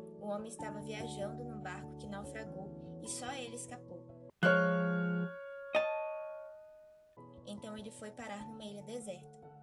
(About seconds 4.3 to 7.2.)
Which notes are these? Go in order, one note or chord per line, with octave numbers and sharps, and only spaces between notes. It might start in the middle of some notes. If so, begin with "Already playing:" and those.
F3 G#3 C#5 F6 F#6
D#5 A5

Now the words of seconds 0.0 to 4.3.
o homem estava viajando num barco que naufragou e só ele escapou.